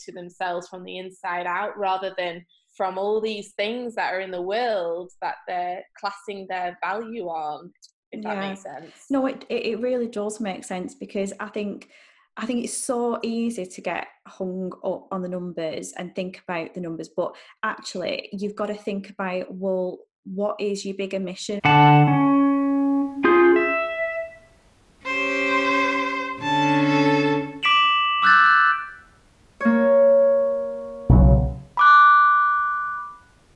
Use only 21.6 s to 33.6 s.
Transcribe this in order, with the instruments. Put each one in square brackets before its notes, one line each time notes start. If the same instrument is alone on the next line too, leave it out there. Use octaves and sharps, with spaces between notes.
[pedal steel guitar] D3 F#5 A5
C#4
C#4 F4 G#4 G6
E5
[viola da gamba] C#4 G4 [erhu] C5
[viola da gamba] D3 C#4 [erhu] A5
[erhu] A4
[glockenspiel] D6 B6 D7 E7 F#7
D6 E6 F#6 G6 A6
F#6
[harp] A#3 C#5
[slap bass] B1 C#3 F#3
[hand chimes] B5 D6 F#6